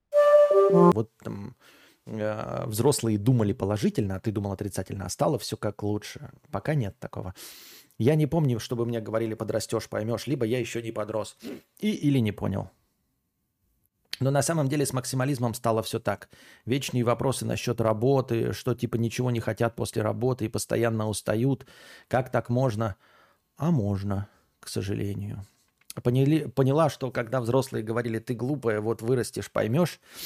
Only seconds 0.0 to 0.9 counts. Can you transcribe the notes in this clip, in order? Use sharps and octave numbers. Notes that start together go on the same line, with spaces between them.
D5
D5
G4
F3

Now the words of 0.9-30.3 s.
Вот там, Э, взрослые думали положительно, а ты думал отрицательно, а стало все как лучше. Пока нет такого. Я не помню, чтобы мне говорили подрастешь, поймешь, либо я еще не подрос. И или не понял. Но на самом деле с максимализмом стало все так. Вечные вопросы насчет работы, что типа ничего не хотят после работы и постоянно устают. Как так можно? А можно, к сожалению. Поняли, поняла, что когда взрослые говорили, ты глупая, вот вырастешь, поймешь,